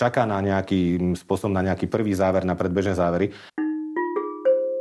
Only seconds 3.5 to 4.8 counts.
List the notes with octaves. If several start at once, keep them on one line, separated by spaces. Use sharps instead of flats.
D#4
F4
G#4
C5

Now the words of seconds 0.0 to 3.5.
Čaká na nejaký spôsob, na nejaký prvý záver, na predbežné závery.